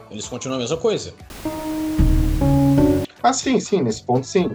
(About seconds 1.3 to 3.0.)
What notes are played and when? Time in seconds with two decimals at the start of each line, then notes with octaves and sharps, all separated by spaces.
1.45 D#4
1.98 D#1 C3
2.41 C#3 C#4
2.78 F#2 D4 F#4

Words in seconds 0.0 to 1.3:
Eles continuam a mesma coisa.